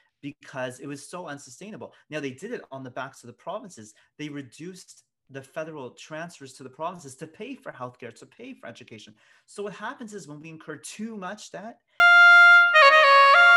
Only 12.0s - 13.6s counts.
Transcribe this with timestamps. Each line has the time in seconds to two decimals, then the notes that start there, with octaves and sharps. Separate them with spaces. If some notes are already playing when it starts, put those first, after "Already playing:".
Already playing: F5
12.74 D#5
12.82 C#5
12.91 D#5
13.04 C#5
13.34 F5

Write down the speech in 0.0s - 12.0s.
because it was so unsustainable. Now they did it on the backs of the provinces. They reduced the federal transfers to the provinces to pay for healthcare to pay for education. So what happens is when we incur too much debt